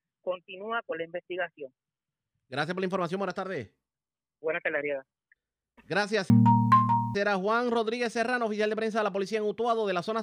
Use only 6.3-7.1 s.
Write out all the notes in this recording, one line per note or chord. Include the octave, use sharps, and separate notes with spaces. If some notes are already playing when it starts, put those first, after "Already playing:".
Already playing: A#2 G3 A#3
A#5
C6
A#5